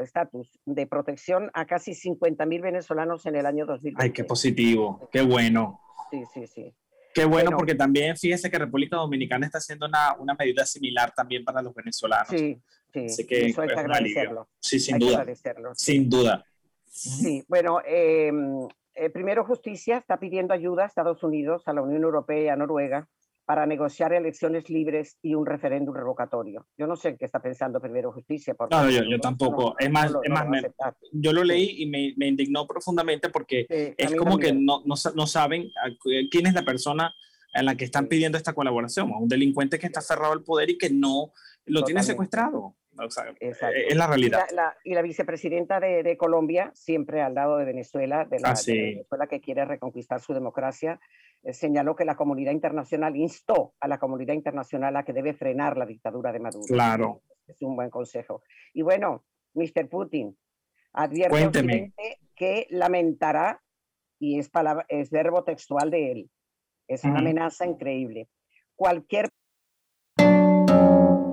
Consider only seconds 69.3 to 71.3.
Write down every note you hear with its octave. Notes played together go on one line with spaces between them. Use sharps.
F#3 D4
F2 C#4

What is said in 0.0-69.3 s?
estatus de protección a casi 50 mil venezolanos en el año 2020. Ay, qué positivo, qué bueno. Sí, sí, sí. Qué bueno, porque también fíjese que República Dominicana está haciendo una, una, medida similar también para los venezolanos. Sí, sí. Así que eso hay que agradecerlo. Sí, sin duda. Sin duda. Sí, bueno, eh, eh, primero Justicia está pidiendo ayuda a Estados Unidos, a la Unión Europea y a Noruega para negociar elecciones libres y un referéndum revocatorio. Yo no sé en qué está pensando primero justicia. no, yo, tampoco. es más, es más yo lo leí y me, me indignó profundamente porque es como que no, no, no, saben quién es la persona en la que están pidiendo esta colaboración. Un delincuente que está cerrado al poder y que no lo tiene secuestrado. Es la realidad. y la vicepresidenta de, de, Colombia, siempre al lado de Venezuela, de la, de Venezuela que quiere reconquistar su democracia, eh, señaló que la comunidad internacional instó a la comunidad internacional a que debe frenar la dictadura de Maduro. Claro. Es un buen consejo. Y bueno, Mr. Putin advierte que lamentará, y es, palabra, es verbo textual de él, es una amenaza increíble, cualquier